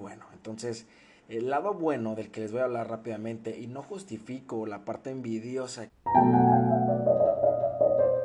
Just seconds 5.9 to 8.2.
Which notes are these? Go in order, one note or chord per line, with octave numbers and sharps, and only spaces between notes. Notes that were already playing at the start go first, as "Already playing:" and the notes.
A#5
B2 F#3 A3 G5 A5
F#5 G#5
G#5
F5 G5
E5 F#5
D5 E5
C#5 D#5
D#5
D5 E5
D#5 F5
D5 E5
C#5 D#5
C5 D5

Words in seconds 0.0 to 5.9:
bueno. Entonces, el lado bueno del que les voy a hablar rápidamente, y no justifico la parte envidiosa